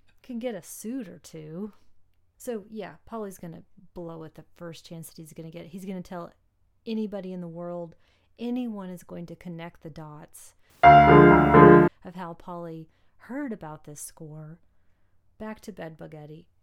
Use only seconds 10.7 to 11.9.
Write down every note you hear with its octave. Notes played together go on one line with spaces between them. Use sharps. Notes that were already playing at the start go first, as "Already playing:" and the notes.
D2 F5
D3 F3 G#3
D2
D3 F3 G#3